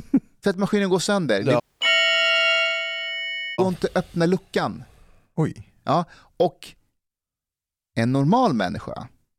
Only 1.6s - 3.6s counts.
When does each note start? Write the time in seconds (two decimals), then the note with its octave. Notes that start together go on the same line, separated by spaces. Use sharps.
1.82 E5 F6 A#6 C#7 F#7